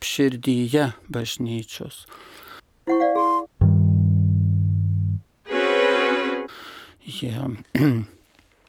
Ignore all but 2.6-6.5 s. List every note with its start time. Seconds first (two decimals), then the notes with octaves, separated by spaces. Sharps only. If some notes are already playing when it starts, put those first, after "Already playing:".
2.87 E4 C5 F#5 C#6
3.00 D5 F5 F#5
3.15 G#4 C6
3.61 G2 D#3 G3
5.49 C4 C#4 F#4 G#4 B4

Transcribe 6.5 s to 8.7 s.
Jie